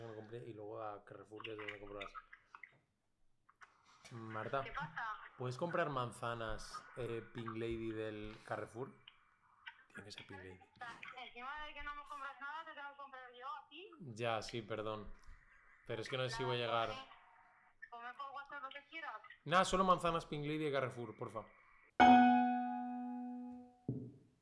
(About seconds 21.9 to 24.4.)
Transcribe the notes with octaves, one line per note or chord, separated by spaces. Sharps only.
B3 F#5 G#5 G7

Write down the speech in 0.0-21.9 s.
que no compré y luego a Carrefour, que es donde compro las. Marta, ¿Qué pasa? ¿puedes comprar manzanas eh, Pink Lady del Carrefour? Tiene que ser Pink Lady. Encima de que no me compras nada, te tengo que comprar yo a ti. Ya, sí, perdón. Pero es que no sé si voy a llegar. Come por WhatsApp lo que quieras. Nada, solo manzanas Pink Lady de Carrefour, porfa.